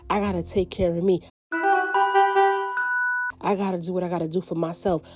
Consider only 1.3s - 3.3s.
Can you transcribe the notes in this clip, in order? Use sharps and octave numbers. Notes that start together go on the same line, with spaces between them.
E4 F#6
G4
F#4
G4 B5
G4
G4 B5
F#6